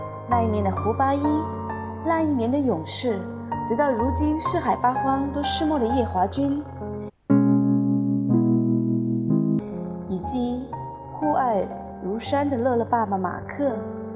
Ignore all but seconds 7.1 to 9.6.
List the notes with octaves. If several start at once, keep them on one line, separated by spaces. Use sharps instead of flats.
B2 G#3 C#4
B2 G#3 B3 E4
D#3 G#3 C4 E4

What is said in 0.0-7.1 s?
那一年的胡八一，那一年的勇士，直到如今四海八荒都失没的叶华军，